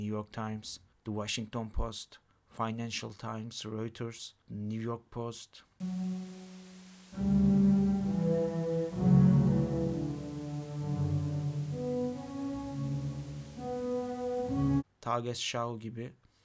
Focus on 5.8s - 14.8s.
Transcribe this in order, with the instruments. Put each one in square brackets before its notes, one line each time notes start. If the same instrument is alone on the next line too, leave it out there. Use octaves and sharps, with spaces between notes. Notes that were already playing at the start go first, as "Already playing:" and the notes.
Already playing: [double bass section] F#3
D2 C#3 G3
E3
D2 C#3 F#3
E3
D3
F#2 C#3
B3
C#4
C#3
D2
B3
D2 C#3 C#4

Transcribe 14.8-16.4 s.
Tagesschau gibi